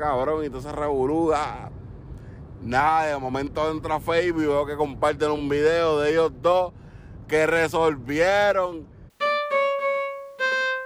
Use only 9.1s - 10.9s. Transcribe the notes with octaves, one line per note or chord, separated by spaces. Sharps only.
D5
C#5
C#5
C5